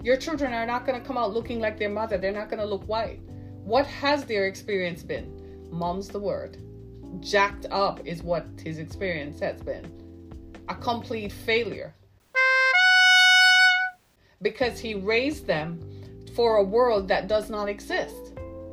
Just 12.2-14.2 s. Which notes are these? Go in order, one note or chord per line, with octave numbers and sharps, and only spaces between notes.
C5
F#5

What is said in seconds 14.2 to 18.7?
because he raised them for a world that does not exist.